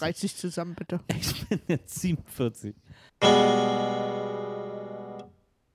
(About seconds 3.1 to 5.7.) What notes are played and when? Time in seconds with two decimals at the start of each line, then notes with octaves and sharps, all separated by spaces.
3.22 B2 G3 G#3 B3